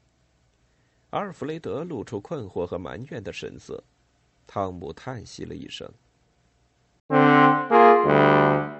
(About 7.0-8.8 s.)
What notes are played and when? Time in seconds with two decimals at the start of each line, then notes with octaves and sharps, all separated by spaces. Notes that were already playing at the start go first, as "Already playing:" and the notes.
7.10 D3 C4
7.71 A#3 F4 G#4
8.06 D2 D3 G3